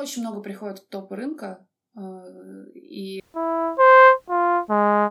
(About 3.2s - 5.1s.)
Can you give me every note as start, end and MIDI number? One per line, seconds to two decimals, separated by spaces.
3.36 3.73 64
3.79 4.13 72
4.29 4.60 65
4.70 5.07 56